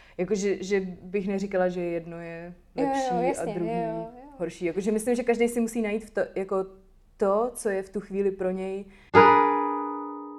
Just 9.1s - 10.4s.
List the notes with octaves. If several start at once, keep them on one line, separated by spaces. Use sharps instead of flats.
D4 G#4 A#4 B4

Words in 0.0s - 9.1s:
Jakože že bych neříkala, že jedno je lepší jo, jo, jasně, a druhý. Jo, jo. horší. Jakože myslím, že každý si musí najít v to, jako to, co je v tu chvíli pro něj